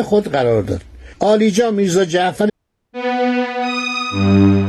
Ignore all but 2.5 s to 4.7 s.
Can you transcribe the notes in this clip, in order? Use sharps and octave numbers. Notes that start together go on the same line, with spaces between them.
B3
D#6
G2